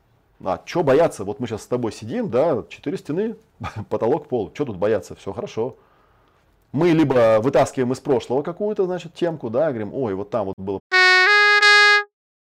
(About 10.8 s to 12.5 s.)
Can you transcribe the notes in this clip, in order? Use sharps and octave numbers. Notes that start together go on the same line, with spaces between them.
F#4
G#4
G#4